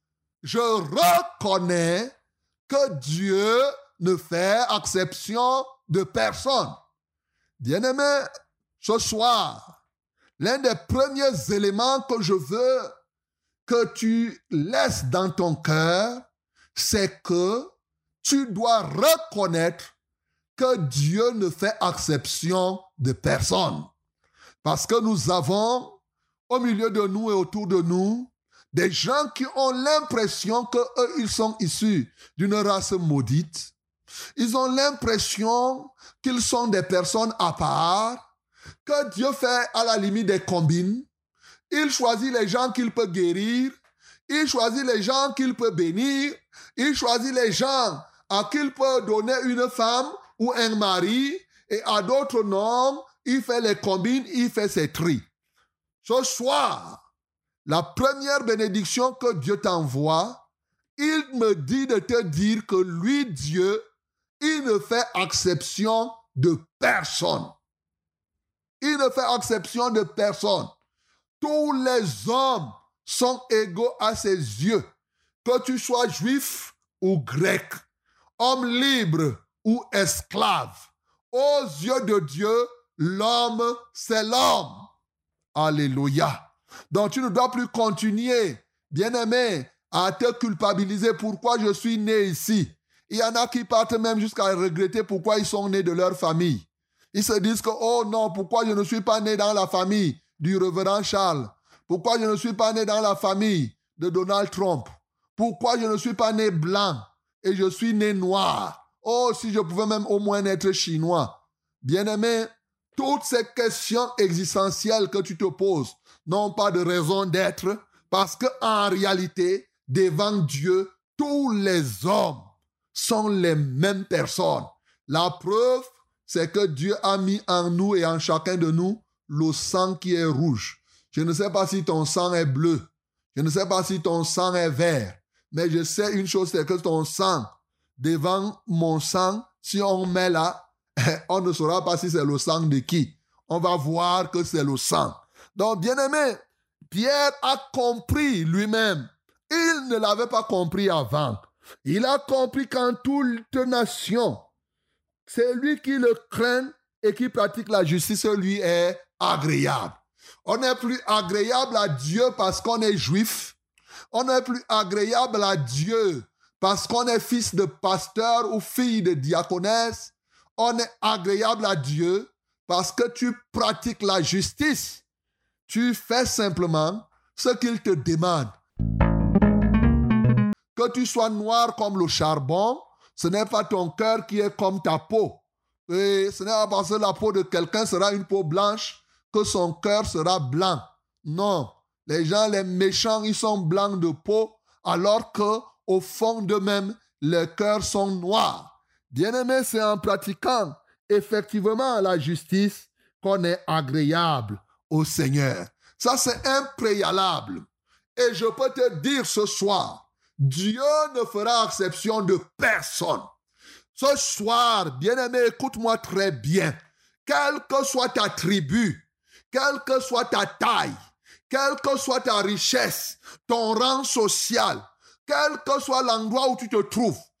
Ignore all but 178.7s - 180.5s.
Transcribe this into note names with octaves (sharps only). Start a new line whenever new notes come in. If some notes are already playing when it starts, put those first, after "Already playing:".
A1
A1
G2
G3
A1 G#3
A1
A3
C#2 A#3
B2
A3
B2
A3
G#3